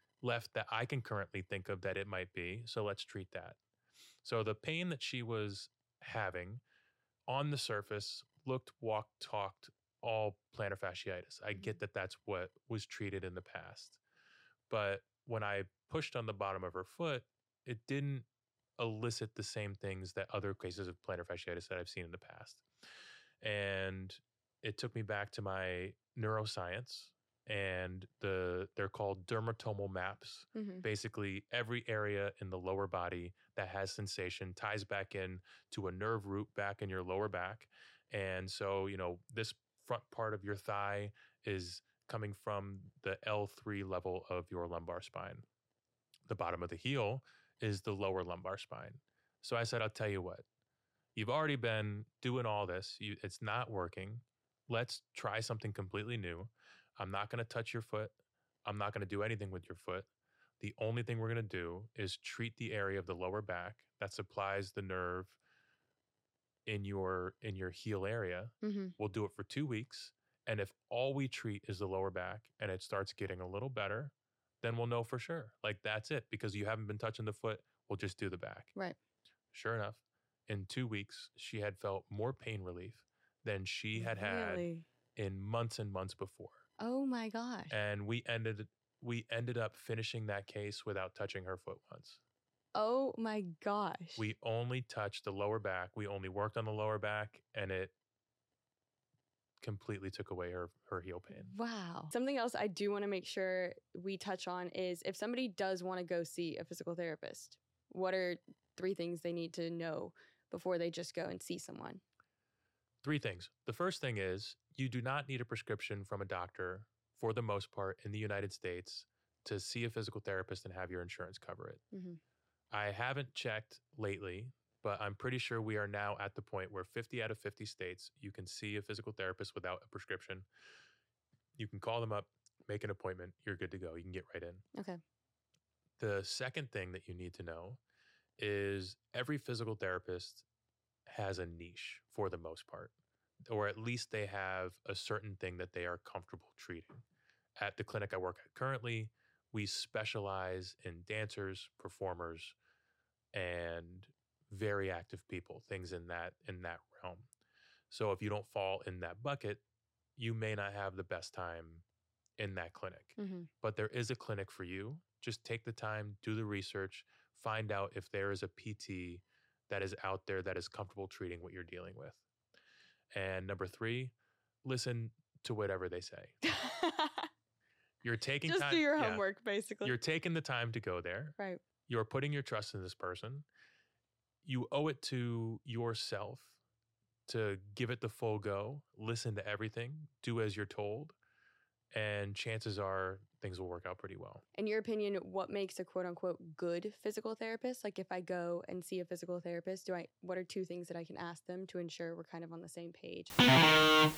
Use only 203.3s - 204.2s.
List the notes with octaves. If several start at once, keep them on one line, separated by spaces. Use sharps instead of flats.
B3
C3
E3
D#3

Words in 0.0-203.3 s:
left that I can currently think of that it might be. So let's treat that. So the pain that she was having on the surface looked, walked, talked, all plantar fasciitis. I get that that's what was treated in the past. But when I pushed on the bottom of her foot, it didn't elicit the same things that other cases of plantar fasciitis that I've seen in the past. And it took me back to my neuroscience and the they're called dermatomal maps. Mhm. basically every area in the lower body that has sensation ties back in to a nerve root back in your lower back. And so you know this front part of your thigh is coming from the L3 level of your lumbar spine. The bottom of the heel is the lower lumbar spine. So i said i'll tell you what you've already been doing all this you, it's not working. Let's try something completely new. I'm not going to touch your foot. I'm not going to do anything with your foot. The only thing we're going to do is treat the area of the lower back that supplies the nerve in your in your heel area. Mhm. we'll do it for 2 weeks and if all we treat is the lower back and it starts getting a little better then we'll know for sure. Like that's it because you haven't been touching the foot we'll just do the back. Right. sure enough in 2 weeks she had felt more pain relief than she had had in months and months before Oh my gosh. and we ended we ended up finishing that case without touching her foot once. Oh my gosh. We only touched the lower back. We only worked on the lower back and it completely took away her her heel pain. Wow. Something else I do want to make sure we touch on is if somebody does want to go see a physical therapist, what are three things they need to know before they just go and see someone? Three things. The first thing is you do not need a prescription from a doctor for the most part in the United States to see a physical therapist and have your insurance cover it. Mhm. I haven't checked lately, but I'm pretty sure we are now at the point where 50 out of 50 states you can see a physical therapist without a prescription. You can call them up, make an appointment, you're good to go. You can get right in. Okay. The second thing that you need to know is every physical therapist has a niche for the most part, or at least they have a certain thing that they are comfortable treating. At the clinic I work at currently, we specialize in dancers, performers, and very active people, things in that in that realm. So if you don't fall in that bucket, you may not have the best time in that clinic. Mm-hmm. But there is a clinic for you. Just take the time, do the research, find out if there is a PT that is out there that is comfortable treating what you're dealing with. And number 3, listen to whatever they say. You're taking Just time do your yeah, homework, basically. you're taking the time to go there right. you're putting your trust in this person. You owe it to yourself to give it the full go, listen to everything, do as you're told, and chances are things will work out pretty well. In your opinion, what makes a quote unquote good physical therapist? Like if I go and see a physical therapist, do I what are two things that I can ask them to ensure we're kind of on the same page